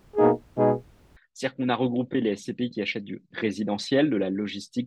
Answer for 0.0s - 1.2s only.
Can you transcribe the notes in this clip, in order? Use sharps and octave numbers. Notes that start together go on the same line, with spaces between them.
B2 A#3 D#4 G#4
B2 G#3 D#4 G#4